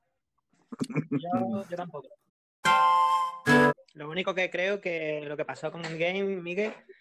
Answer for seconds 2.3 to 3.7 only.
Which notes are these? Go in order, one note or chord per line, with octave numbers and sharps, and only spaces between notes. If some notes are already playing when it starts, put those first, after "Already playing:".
C5 F5 G5 A5 C6
D3 B3 E4 A4 G#6